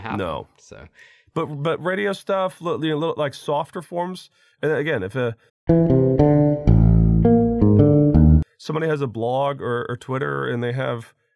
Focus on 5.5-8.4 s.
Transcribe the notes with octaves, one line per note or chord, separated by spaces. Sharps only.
E3
C3
D3
A1
A#3
G#2
D3
D#2